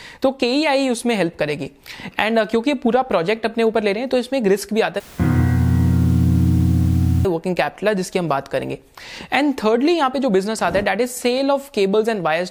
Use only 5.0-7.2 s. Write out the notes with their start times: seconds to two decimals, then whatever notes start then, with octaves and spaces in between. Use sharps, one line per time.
5.19 F2 B2 D#3 F3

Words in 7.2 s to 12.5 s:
है वर्किंग कैपिटल जिसकी हम बात करेंगे। एंड थर्डली यहाँ पे जो बिज़नेस आता है that is sale of cables and wires